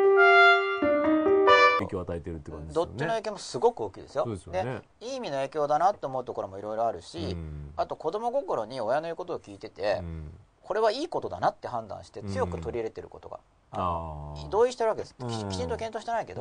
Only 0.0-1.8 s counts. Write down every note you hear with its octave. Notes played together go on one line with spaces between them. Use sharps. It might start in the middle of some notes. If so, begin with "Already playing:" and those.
Already playing: G4
F5
D4
D#4
G4
B4 D5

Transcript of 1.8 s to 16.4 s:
影響を与えてるって感じですどよね。っちの影響もすごく大きいですよ。そうですよね。いい意味の影響だなと思うところもいろいろあるし、うん。あと子供心に親の言うことを聞いてて、うん。これはいいことだなって判断して強く取り入れてることが、ああ。同意してるわけです、きちんと検討してないけど。